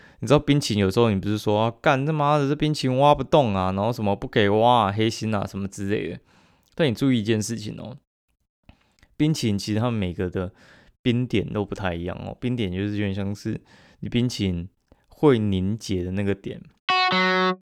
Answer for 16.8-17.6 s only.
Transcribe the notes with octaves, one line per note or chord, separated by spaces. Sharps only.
F#4
F#3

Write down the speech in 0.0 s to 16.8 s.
你知道冰淇淋有时候你不是说干他妈的这冰淇淋挖不动啊，然后什么不给挖啊黑心啊什么之类的。但你注意一件事情哦，冰淇淋其实它们每个的冰点都不太一样哦。冰点就是有点像是你冰淇淋会凝结的那个点